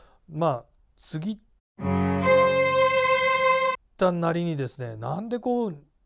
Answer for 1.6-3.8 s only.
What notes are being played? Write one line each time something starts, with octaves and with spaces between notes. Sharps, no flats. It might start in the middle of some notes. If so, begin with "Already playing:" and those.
F#2 C#3 F#3
C5